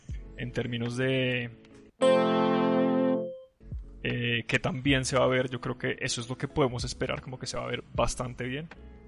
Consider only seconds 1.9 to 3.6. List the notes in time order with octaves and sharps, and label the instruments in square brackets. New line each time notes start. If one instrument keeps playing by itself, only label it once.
[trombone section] C3 F3 A3 [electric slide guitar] C4 [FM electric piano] C5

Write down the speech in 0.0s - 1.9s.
En términos de.